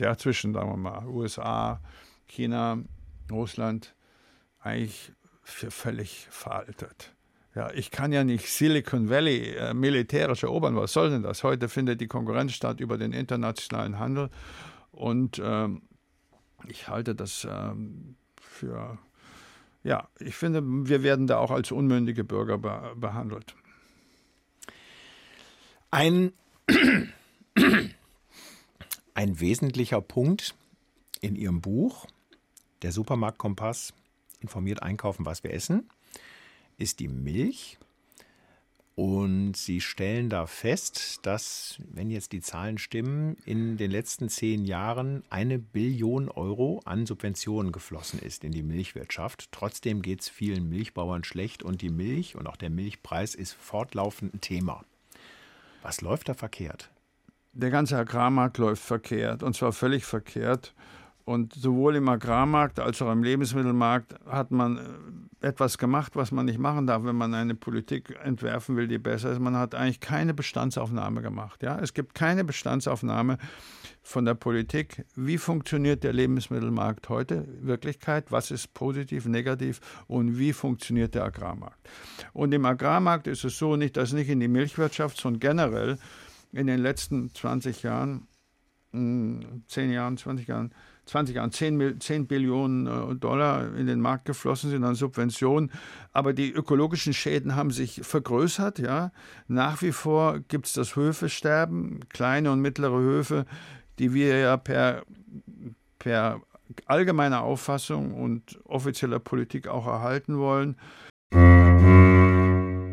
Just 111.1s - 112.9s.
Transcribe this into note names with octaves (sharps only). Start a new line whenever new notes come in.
F2
F#2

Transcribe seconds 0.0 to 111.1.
ja, zwischen, sagen wir mal, USA, China, Russland, eigentlich für völlig veraltet. Ja, ich kann ja nicht Silicon Valley äh, militärisch erobern. Was soll denn das? Heute findet die Konkurrenz statt über den internationalen Handel. Und ähm, ich halte das ähm, für, ja, ich finde, wir werden da auch als unmündige Bürger be behandelt. Ein, ein wesentlicher Punkt in Ihrem Buch, der Supermarktkompass, informiert einkaufen, was wir essen, ist die Milch. Und sie stellen da fest, dass, wenn jetzt die Zahlen stimmen, in den letzten zehn Jahren eine Billion Euro an Subventionen geflossen ist in die Milchwirtschaft. Trotzdem geht es vielen Milchbauern schlecht und die Milch und auch der Milchpreis ist fortlaufend ein Thema. Was läuft da verkehrt? Der ganze Agrarmarkt läuft verkehrt und zwar völlig verkehrt. Und sowohl im Agrarmarkt als auch im Lebensmittelmarkt hat man äh, etwas gemacht, was man nicht machen darf, wenn man eine Politik entwerfen will, die besser ist. Man hat eigentlich keine Bestandsaufnahme gemacht. Ja? Es gibt keine Bestandsaufnahme von der Politik. Wie funktioniert der Lebensmittelmarkt heute? Wirklichkeit? Was ist positiv, negativ? Und wie funktioniert der Agrarmarkt? Und im Agrarmarkt ist es so, nicht, dass nicht in die Milchwirtschaft, sondern generell in den letzten 20 Jahren, 10 hm, Jahren, 20 Jahren, 20 Jahren 10, 10 Billionen äh, Dollar in den Markt geflossen sind an Subventionen. Aber die ökologischen Schäden haben sich vergrößert. Ja. Nach wie vor gibt es das Höfesterben, kleine und mittlere Höfe, die wir ja per, per allgemeiner Auffassung und offizieller Politik auch erhalten wollen.